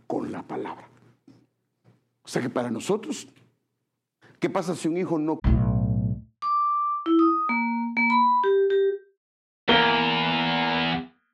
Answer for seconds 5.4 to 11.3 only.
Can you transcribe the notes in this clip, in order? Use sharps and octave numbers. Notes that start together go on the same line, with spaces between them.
B1 A2
D6
E4
D#6
A#3
A#3
B5
G4
G4
E2 A#3 G7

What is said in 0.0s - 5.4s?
con la palabra. O sea que para nosotros, ¿qué pasa si un hijo no